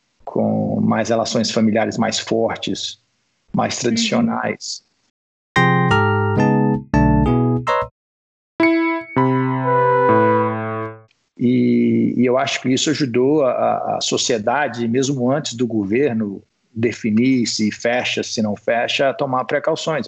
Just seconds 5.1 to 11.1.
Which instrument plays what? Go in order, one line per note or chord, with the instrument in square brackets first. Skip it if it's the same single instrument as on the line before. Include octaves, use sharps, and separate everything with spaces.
[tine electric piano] C3 F3 G#4 G5 C6 A#6
G#2 G4 A4 A#5 F6
C#3 G#3 B3 D#4 G#4 A5
B1 D3 A3 D4 A5
B2 B3 E4 G#4
B4 C#5 D#5 A#5 C6 E6
[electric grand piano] E4 C#7
C3 B5
[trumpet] B4
[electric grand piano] A2